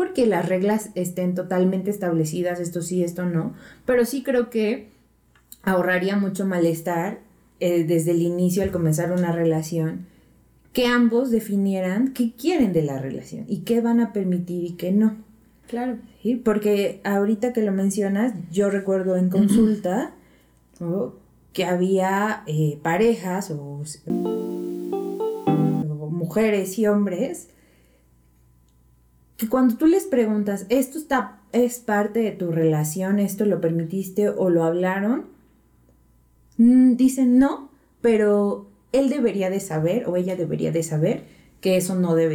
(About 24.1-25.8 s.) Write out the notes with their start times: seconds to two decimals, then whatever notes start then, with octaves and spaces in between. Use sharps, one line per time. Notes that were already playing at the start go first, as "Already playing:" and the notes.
Already playing: F#3 A#3 D4 F4
24.25 A4
24.93 G4
25.20 A4
25.47 D#3 G3 B3 D4 G4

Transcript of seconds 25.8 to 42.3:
mujeres y hombres que cuando tú les preguntas, esto está, es parte de tu relación, esto lo permitiste o lo hablaron, mm, dicen no, pero él debería de saber o ella debería de saber que eso no debe